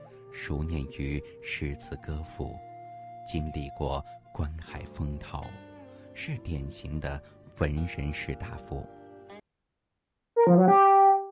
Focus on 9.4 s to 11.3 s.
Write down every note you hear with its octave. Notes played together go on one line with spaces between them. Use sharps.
A#4
F3
F#3
G4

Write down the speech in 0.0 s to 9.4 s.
熟念于诗词歌赋，经历过关海风涛，是典型的文人士大夫。